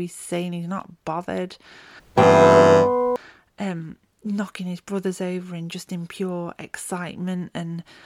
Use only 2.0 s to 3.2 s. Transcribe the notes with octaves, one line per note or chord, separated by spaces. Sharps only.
F#1 G2 E3 B3 E5 G5 C6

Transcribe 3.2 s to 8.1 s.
Um, knocking his brothers over in just in pure excitement and